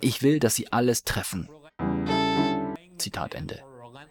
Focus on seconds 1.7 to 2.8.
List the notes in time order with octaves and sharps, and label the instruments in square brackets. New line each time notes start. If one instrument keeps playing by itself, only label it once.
[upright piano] E2 C#3 G3
[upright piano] C#3 G3 C#4 E4 [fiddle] A4
[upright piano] D3 G3 C#4 E4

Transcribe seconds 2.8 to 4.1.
Zitat Ende.